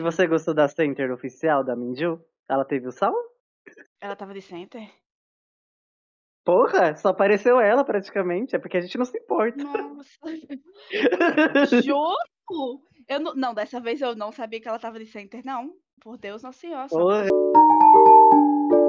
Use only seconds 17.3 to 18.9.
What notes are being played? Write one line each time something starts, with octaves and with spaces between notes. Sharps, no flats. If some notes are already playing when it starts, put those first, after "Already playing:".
Already playing: D4 F#4 A4 D5
D#4 A#5
G#5
A5
G4 A#4
A5
D4 G#5
F4 A4 D5